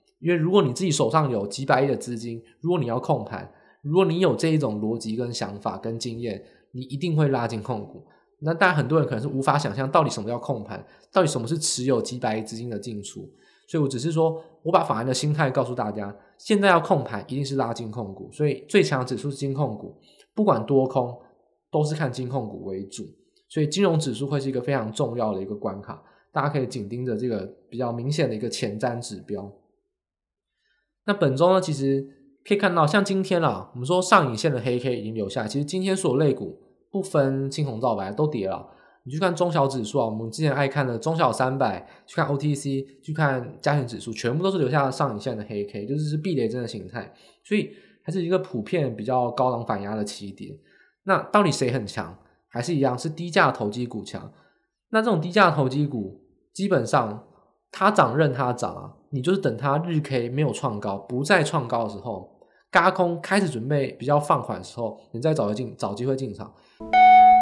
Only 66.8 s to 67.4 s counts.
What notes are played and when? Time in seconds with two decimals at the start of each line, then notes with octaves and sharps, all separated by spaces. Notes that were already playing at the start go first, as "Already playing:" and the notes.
Already playing: A3 E4 A4
66.93 F#5